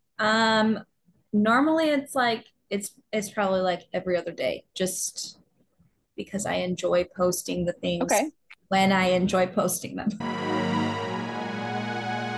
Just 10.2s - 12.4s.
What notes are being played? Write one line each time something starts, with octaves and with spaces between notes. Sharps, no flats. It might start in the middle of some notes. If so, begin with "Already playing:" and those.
Already playing: G#2 D#3 F#3 A#3 B5
A#5
A#2 G#3 G#5
F#5
G#5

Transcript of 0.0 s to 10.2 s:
Um normally it's like it's it's probably like every other day just because I enjoy posting the things okay. when I enjoy posting them.